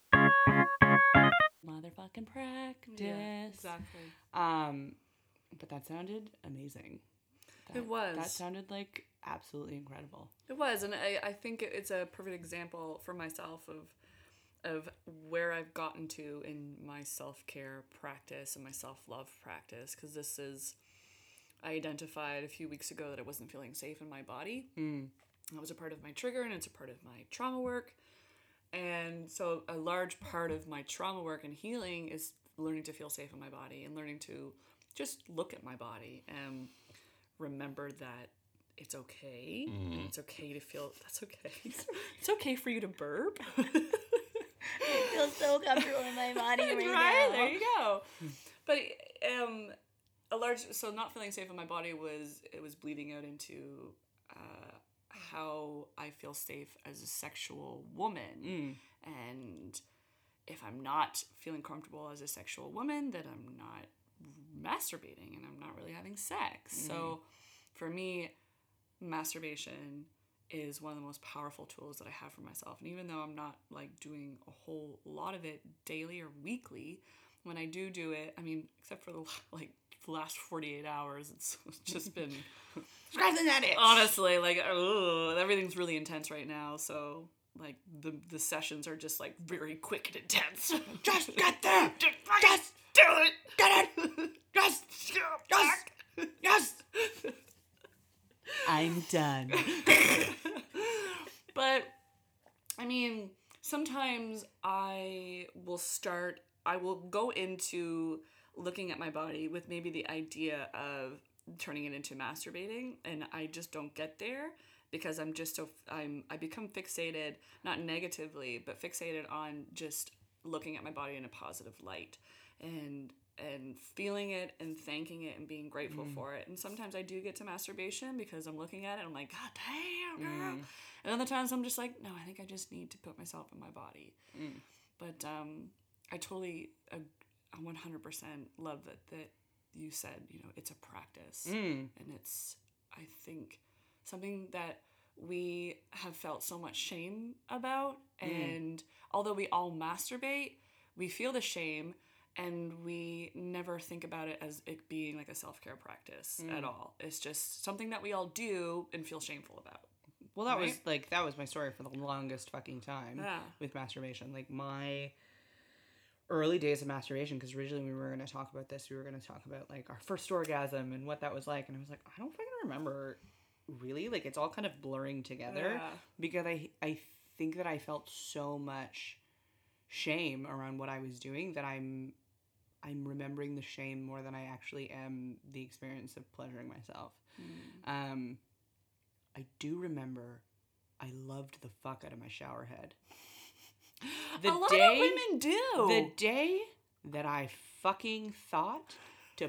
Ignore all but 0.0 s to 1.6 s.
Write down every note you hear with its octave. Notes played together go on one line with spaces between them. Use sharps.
C#3 G#3 C#4 F4 C#5
C#3 G#3 C#4 F4
C#3 G#3 C#4 F4 C#5
C#3 G#3 C#4 F4 F5
D#5
F5
D#5